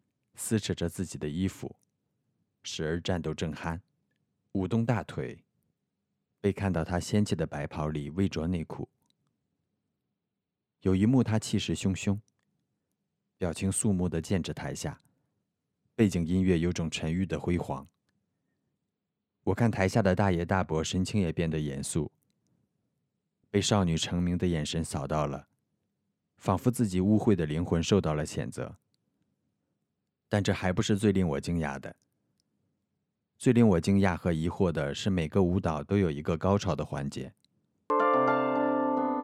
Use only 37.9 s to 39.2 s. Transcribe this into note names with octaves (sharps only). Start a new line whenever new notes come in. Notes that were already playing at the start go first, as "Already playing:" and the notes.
Already playing: D4 A4 C5
D5 F5
C3
F5 A5
D4
B3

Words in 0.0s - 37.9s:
撕扯着自己的衣服，时而战斗正酣。舞动大腿，被看到他掀起的白袍里未着内裤。有一幕，他气势汹汹，表情肃穆的剑指台下，背景音乐有种沉郁的辉煌。我看台下的大爷大伯神情也变得严肃，被少女成名的眼神扫到了，仿佛自己污秽的灵魂受到了谴责。但这还不是最令我惊讶的。最令我惊讶和疑惑的是，每个舞蹈都有一个高潮的环节，